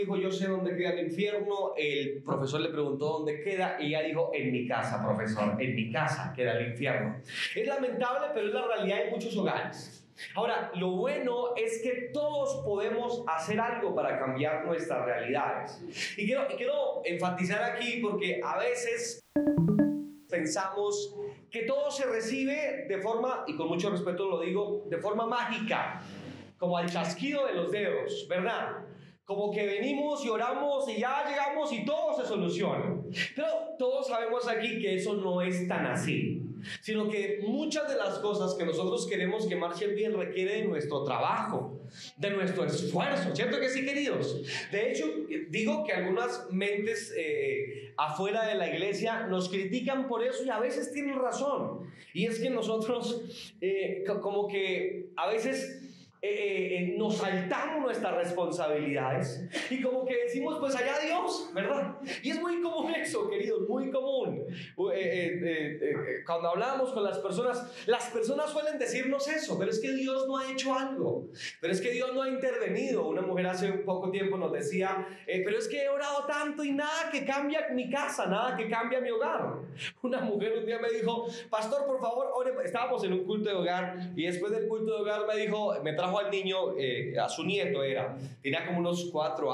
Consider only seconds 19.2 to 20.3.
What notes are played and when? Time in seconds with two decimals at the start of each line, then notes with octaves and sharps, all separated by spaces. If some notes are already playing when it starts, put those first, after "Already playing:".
19.36 D4
19.47 D4
19.58 E3
19.68 G#3
19.79 D4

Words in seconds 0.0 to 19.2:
dijo, yo sé dónde queda el infierno. El profesor le preguntó dónde queda y ella dijo, en mi casa, profesor, en mi casa queda el infierno. Es lamentable, pero es la realidad en muchos hogares. Ahora, lo bueno es que todos podemos hacer algo para cambiar nuestras realidades. Y quiero, enfatizar aquí porque a veces